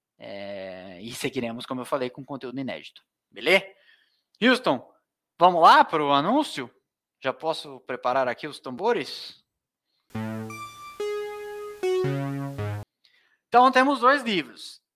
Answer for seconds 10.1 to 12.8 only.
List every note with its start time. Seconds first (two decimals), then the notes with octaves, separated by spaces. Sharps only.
10.15 A2
10.50 D6
11.00 G#4
11.83 F#4
12.04 C#3
12.58 G#2